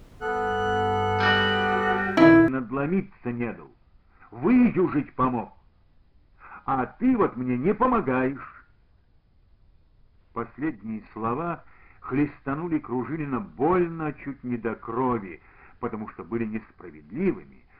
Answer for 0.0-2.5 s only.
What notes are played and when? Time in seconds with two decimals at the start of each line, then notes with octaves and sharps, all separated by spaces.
0.21 G1 B3 A4 F#6
1.20 G3 F#4
2.17 A#1 D3 D#3 E4 E6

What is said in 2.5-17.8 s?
надломиться не дал. Выюжить помог. А ты вот мне не помогаешь. Последние слова хлестанули Кружилина больно, чуть не до крови, потому что были несправедливыми,